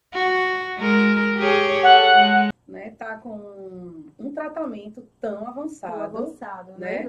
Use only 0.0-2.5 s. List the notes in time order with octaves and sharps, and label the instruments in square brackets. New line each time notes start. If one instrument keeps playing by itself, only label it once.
[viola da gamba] F#4
G#3 A#4
G4 G#4 C#5
[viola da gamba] A4 [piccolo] F#5
[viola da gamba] G#3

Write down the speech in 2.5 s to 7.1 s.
né? Tá com um tratamento tão Tão avançado, avançado, né?